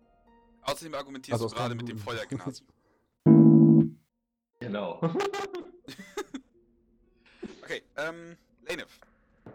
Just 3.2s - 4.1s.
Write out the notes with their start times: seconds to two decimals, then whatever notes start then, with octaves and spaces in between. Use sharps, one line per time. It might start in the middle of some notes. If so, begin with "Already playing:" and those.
3.26 D#3 A3 A#3 C#4 E4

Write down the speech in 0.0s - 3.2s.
Außerdem argumentierst Also du gerade mit dem. Feuergnasi.